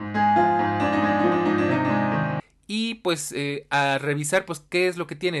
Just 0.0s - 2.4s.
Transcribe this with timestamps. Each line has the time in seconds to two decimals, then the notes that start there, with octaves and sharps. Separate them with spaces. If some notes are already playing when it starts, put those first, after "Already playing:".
Already playing: G#2
0.14 G#3 G#4
0.36 F3 F4
0.59 G#2
0.80 G#2 D4
0.93 D#4
1.02 G#3 D4
1.19 F3 D#4
1.32 D4
1.45 G#2 D#4
1.58 D4
1.68 C3 D#4
1.85 G#3 D4
2.12 D#3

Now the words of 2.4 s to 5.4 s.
y pues eh, a revisar pues qué es lo que tiene.